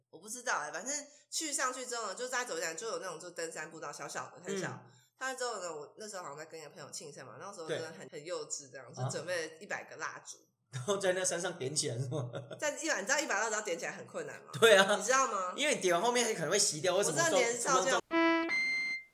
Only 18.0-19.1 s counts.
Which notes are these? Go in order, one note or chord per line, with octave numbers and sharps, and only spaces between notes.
E4
C7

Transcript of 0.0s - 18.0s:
我不知道哎、反正去上去之后呢，就再走一点就有那种就登山步道，小小的很小。嗯他之后呢，我那时候好像在跟一个朋友庆生嘛，那时候真的很很幼稚，这样就啊准备了一百个蜡烛，然后在那山上点起来是吗？在一百你知道一百蜡烛要点起来很困难吗？对啊你，知道吗？因为点完后面可能会熄掉，或我知道年少就？